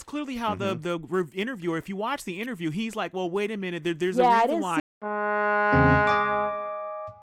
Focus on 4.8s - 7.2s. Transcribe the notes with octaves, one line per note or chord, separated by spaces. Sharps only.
G#3
E2 C#3 C4
D#5 G#5 D6